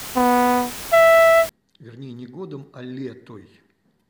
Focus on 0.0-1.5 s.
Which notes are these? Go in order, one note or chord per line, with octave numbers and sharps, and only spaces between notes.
B3
E5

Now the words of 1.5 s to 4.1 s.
Вернее, не годом, а летой.